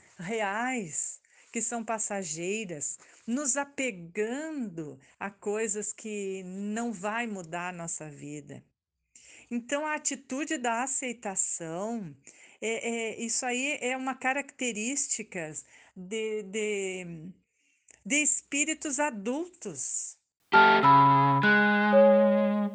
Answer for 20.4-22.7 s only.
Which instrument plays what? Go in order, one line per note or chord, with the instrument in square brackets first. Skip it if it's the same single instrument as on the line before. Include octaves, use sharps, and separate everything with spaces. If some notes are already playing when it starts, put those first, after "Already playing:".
[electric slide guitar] A3 G4 [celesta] A5 F6
[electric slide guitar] C#3 [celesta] B5 E6
[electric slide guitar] G#3 [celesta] F#6
[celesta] C#5